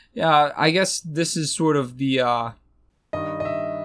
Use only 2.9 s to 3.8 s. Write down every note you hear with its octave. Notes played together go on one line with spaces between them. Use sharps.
G2 D#3 G3 D#5
D#5
E5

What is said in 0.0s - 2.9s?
yeah, I guess this is sort of the uh,